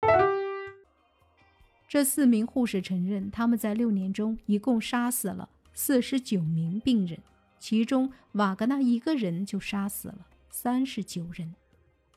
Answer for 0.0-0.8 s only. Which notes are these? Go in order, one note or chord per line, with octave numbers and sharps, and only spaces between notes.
A4
E5
F#4
G4